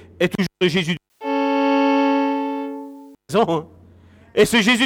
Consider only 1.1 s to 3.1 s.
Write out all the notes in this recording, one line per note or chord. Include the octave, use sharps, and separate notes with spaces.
C#4 A4